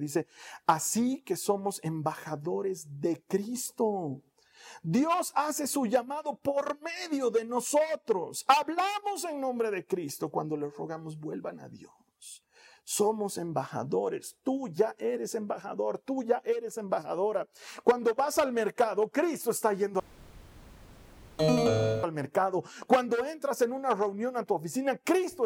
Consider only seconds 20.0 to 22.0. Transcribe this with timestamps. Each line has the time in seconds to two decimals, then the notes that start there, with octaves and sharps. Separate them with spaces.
21.39 D#3
21.48 B3
21.57 A#3
21.66 A2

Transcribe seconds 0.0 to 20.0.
dice, así que somos embajadores de Cristo Dios hace su llamado por medio de nosotros. Hablamos en nombre de Cristo cuando les rogamos vuelvan a Dios. Somos embajadores. Tú ya eres embajador, tú ya eres embajadora. Cuando vas al mercado, Cristo está yendo